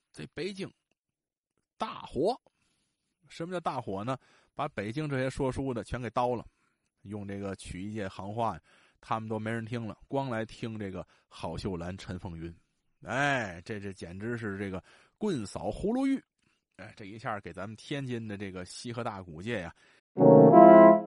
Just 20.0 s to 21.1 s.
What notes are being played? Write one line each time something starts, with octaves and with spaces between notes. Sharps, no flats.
C3 D#3 F#3 A3 A#3 C#4
F3 G#3 C4 E4 F4